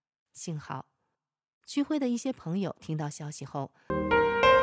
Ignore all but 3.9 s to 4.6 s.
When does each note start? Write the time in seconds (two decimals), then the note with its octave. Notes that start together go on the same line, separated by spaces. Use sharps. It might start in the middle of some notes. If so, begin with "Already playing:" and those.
Already playing: D#2 D#3 G3 C5
4.11 A#4
4.43 C5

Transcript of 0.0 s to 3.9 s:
幸好，区辉的一些朋友听到消息后，